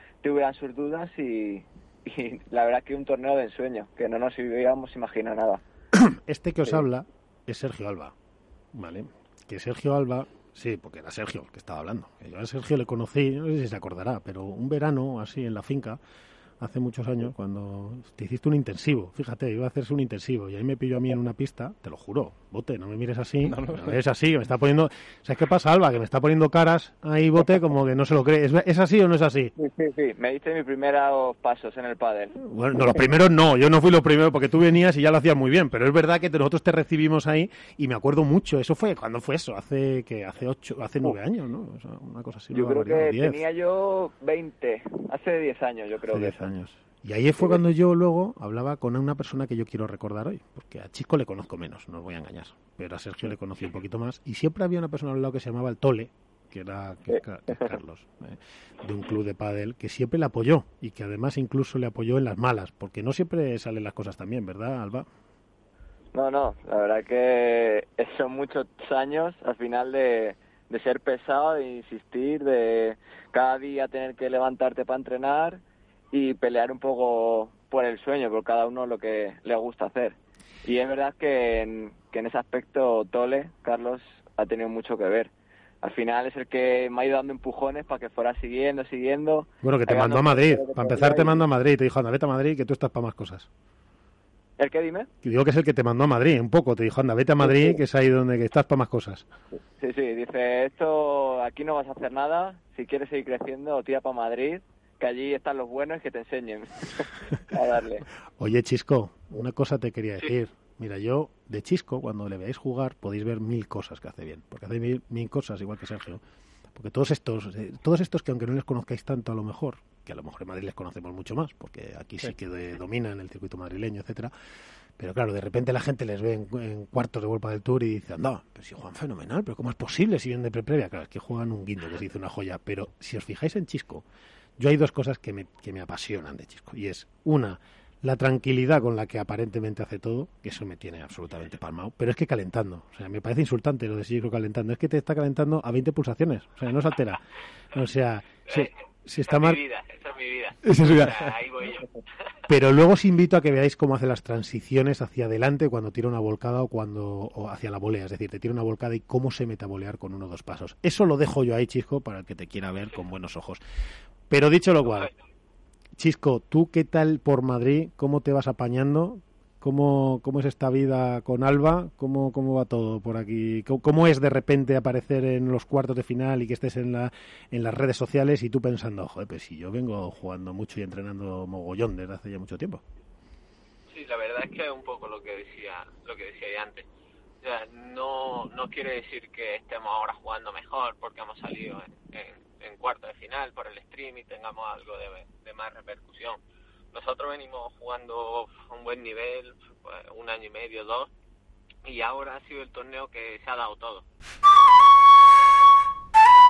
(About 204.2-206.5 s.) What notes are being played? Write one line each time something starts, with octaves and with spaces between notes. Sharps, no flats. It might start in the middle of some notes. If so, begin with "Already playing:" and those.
D6
C#6
B5
C#6
A5
B5